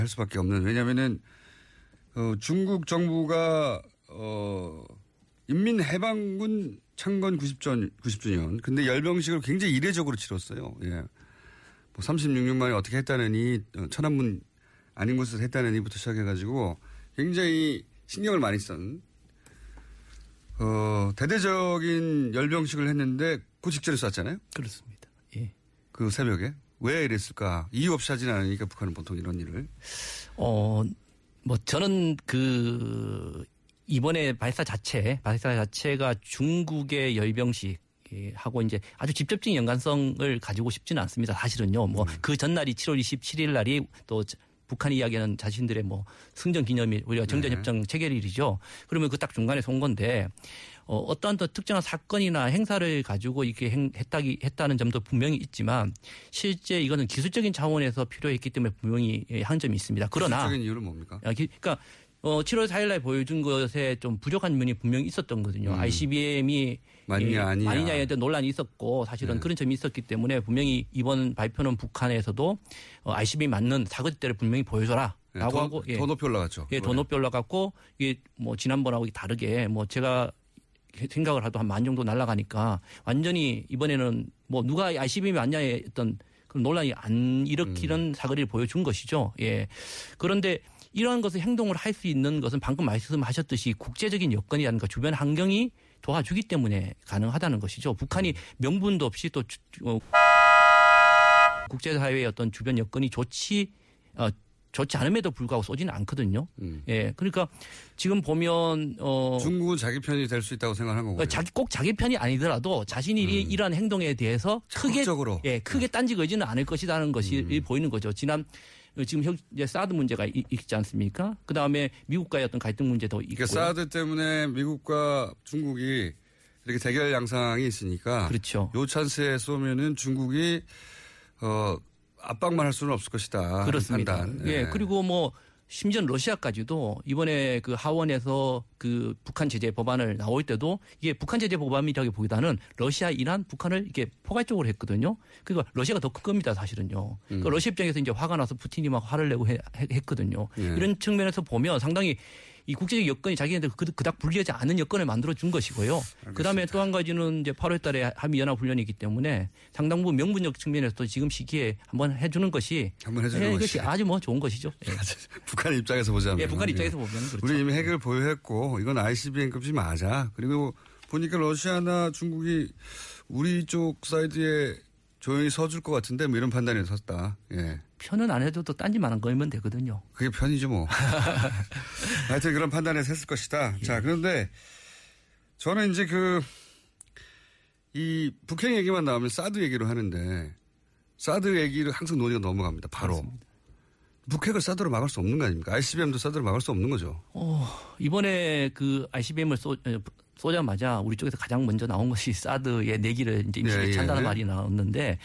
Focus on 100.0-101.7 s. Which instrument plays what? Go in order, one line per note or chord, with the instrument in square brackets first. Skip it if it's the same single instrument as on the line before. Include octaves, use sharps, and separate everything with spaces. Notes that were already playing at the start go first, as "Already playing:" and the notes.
[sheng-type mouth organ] D#5 F5 G#5 B5